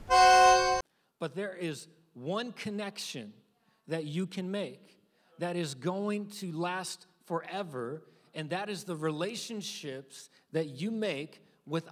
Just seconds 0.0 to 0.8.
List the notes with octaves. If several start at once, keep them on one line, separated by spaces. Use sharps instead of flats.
F#4 C5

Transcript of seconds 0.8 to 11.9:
But there is one connection that you can make that is going to last forever, and that is the relationships that you make with